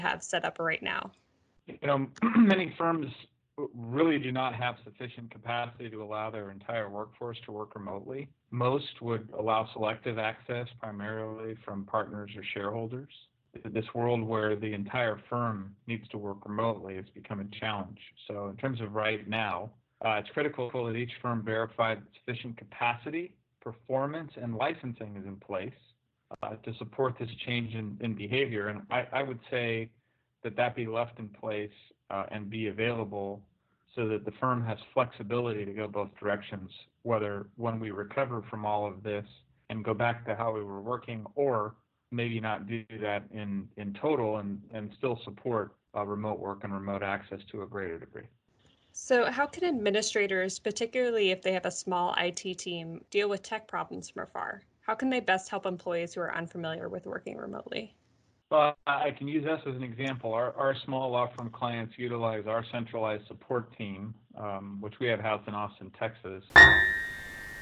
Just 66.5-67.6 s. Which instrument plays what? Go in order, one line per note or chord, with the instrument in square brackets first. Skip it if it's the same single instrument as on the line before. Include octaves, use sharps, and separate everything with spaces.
[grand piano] A6 A#6